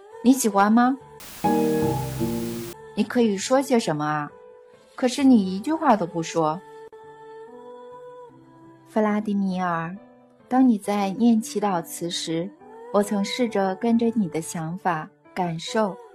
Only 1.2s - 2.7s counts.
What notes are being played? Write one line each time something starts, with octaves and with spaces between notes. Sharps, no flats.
D#3 G3 A#3 G#5
C2
A#2 F3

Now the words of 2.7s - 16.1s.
你可以说些什么啊？可是你一句话都不说，弗拉迪米尔。当你在念祈祷词时，我曾试着跟着你的想法、感受